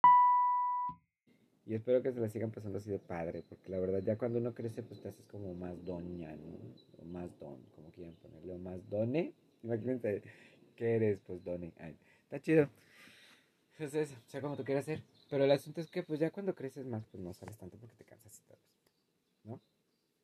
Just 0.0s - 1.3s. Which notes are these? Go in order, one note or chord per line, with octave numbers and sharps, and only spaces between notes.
B5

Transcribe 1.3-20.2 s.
y espero que se la sigan pasando así de padre, porque la verdad ya cuando uno crece pues te haces como más doña, ¿no? O más don, como quieran ponerle, o más done. Imagínate que eres pues done. Ay, está chido. Entonces, sea, como tú quieras hacer. Pero el asunto es que pues ya cuando creces más pues no sales tanto porque te cansas y todo. ¿No?